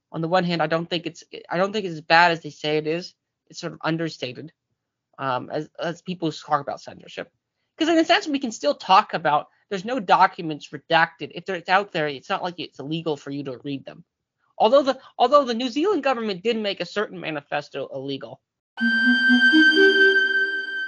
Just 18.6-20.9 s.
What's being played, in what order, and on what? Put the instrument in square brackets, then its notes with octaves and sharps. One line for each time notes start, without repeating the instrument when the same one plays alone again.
[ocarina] A#3 [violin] G6
[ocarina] B3
B3
D#4
G4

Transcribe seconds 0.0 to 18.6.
on the one hand I don't think it's I don't think it's as bad as they say it is. It's sort of understated um, as as people talk about censorship because in a sense we can still talk about there's no documents redacted. If it's out there, it's not like it's illegal for you to read them. Although the although the New Zealand government did make a certain manifesto illegal,